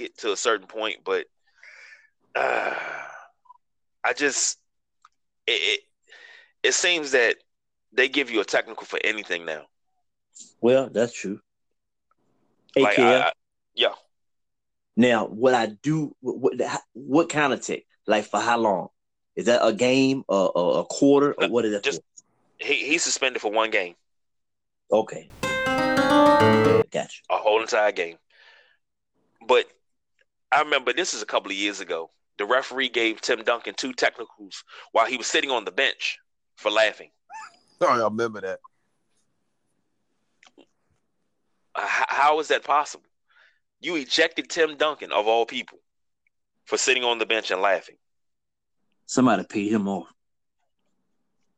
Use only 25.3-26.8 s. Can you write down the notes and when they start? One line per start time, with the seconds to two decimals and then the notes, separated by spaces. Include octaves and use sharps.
25.43 C5
25.66 C4
25.78 D#4
25.97 C#4
26.10 D4
26.26 D#4
26.40 A2
26.53 E5
26.64 F#2